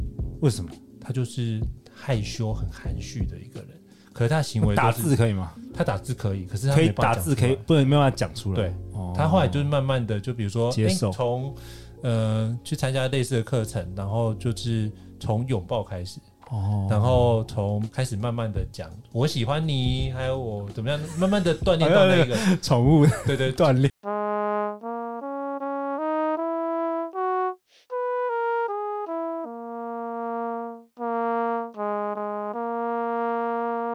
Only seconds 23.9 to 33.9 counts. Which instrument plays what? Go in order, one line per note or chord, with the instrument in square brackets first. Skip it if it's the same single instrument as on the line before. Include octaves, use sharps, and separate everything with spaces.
[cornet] G#3
A#3
C#4
C#4
D#4
E4
F#4
B4
A#4
G#4
E4
A#3
A#3
G#3
G#3
A#3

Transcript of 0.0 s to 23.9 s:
为什么？他就是害羞、很含蓄的一个人。可是他行为、就是、打字可以吗？他打字可以，可是他可以打字，可以不能没办法讲出来。对，他后来就是慢慢的，就比如说接受，从呃去参加类似的课程，然后就是从拥抱开始。哦，然后从开始慢慢的讲我喜欢你，还有我怎么样，慢慢的锻炼到那个 宠物，对对，锻炼。